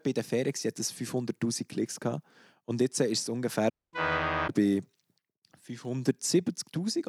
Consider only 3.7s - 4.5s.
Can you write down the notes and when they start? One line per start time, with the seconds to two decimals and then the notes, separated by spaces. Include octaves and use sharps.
3.95 E2 D#3 B4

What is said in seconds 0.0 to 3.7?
bei der Ferien war, hat es 500.000 Klicks gehabt. Und jetzt ist es ungefähr